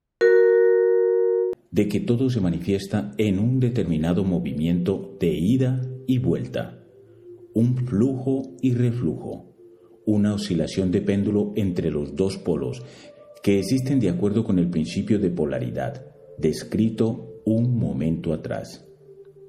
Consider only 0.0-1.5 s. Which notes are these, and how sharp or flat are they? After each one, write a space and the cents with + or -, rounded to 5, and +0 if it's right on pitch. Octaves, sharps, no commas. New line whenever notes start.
F#4 +0 A#4 +0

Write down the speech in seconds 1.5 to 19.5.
de que todo se manifiesta en un determinado movimiento de ida y vuelta, un flujo y reflujo, una oscilación de péndulo entre los dos polos que existen de acuerdo con el principio de polaridad, descrito un momento atrás.